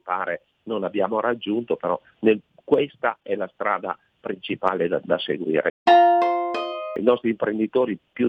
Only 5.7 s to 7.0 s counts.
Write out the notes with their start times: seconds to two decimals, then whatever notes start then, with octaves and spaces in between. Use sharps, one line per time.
5.87 F4 A#5
6.22 C5
6.54 D#5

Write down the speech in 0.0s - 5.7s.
pare non abbiamo raggiunto, però nel, questa è la strada principale da, da, seguire.